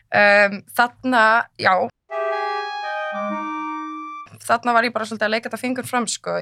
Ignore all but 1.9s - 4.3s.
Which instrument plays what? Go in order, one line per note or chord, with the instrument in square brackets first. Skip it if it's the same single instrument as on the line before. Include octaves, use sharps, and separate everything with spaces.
[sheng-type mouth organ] G4 G#4 [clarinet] E5
[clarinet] G#5
[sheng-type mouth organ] D#5 G5
[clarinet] G#3 [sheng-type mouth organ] D6
[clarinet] D#4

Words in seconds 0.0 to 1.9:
Um, þarna, já,